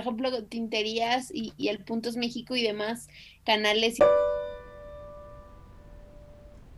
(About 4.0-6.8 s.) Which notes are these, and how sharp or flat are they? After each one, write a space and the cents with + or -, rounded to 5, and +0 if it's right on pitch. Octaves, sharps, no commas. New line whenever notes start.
B4 +0 D5 +0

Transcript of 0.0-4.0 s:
ejemplo, Tinterías y, y, el Puntos México y demás canales